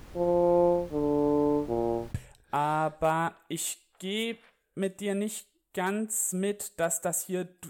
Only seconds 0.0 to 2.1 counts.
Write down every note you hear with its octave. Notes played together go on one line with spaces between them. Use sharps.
F3
D3
A#2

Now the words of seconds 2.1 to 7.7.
Aber ich gehe mit dir nicht ganz mit, dass das hier